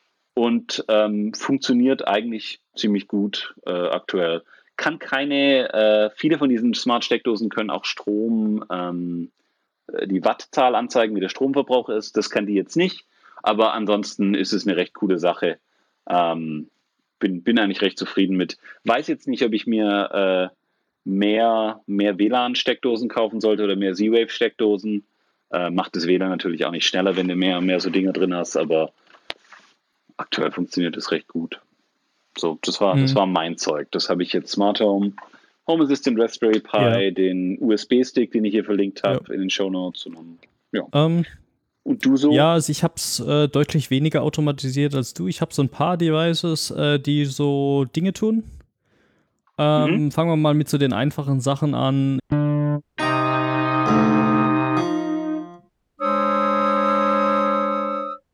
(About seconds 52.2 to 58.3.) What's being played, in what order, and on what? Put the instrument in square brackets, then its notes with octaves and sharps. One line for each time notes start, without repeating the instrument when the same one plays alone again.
[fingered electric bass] D3
[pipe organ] C3 D#6 [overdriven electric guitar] D#4 [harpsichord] G5 A#5
[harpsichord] D2 G#2
F3
[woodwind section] G#3 D4 C5 C#5 D#6 E6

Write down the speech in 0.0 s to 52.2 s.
Und ähm, funktioniert eigentlich ziemlich gut äh, aktuell. Kann keine, äh, viele von diesen Smart-Steckdosen können auch Strom, ähm, äh, die Wattzahl anzeigen, wie der Stromverbrauch ist. Das kann die jetzt nicht. Aber ansonsten ist es eine recht coole Sache. Ähm, bin, bin eigentlich recht zufrieden mit. Weiß jetzt nicht, ob ich mir äh, mehr, mehr WLAN-Steckdosen kaufen sollte oder mehr Z-Wave-Steckdosen. Äh, macht das WLAN natürlich auch nicht schneller, wenn du mehr, mehr so Dinge drin hast, aber aktuell funktioniert es recht gut. So, das war, mhm. das war mein Zeug. Das habe ich jetzt Smart Home, Home Assistant Raspberry Pi, ja. den USB-Stick, den ich hier verlinkt habe, ja. in den Show Notes. Und, ja. Um, ähm, und du so? Ja, also ich habe es äh, deutlich weniger automatisiert als du. Ich habe so ein paar Devices, äh, die so Dinge tun. Ähm, mhm. Fangen wir mal mit so den einfachen Sachen an.